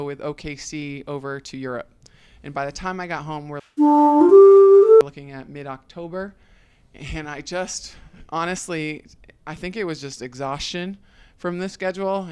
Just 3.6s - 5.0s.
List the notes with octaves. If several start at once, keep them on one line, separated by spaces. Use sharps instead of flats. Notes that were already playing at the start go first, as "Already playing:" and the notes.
D4
F4
G4
A4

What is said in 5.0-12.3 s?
looking at mid October. And I just, honestly, I think it was just exhaustion from the schedule.